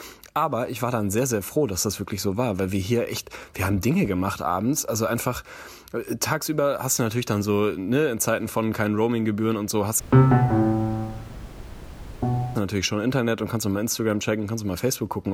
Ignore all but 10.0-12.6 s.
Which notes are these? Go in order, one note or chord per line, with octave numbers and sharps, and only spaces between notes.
C3
B2
A2
B2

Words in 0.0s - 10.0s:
Aber ich war dann sehr, sehr froh, dass das wirklich so war, weil wir hier echt, wir haben Dinge gemacht abends, also einfach tagsüber hast du natürlich dann so, ne, in Zeiten von keinen Roaming-Gebühren und so, hast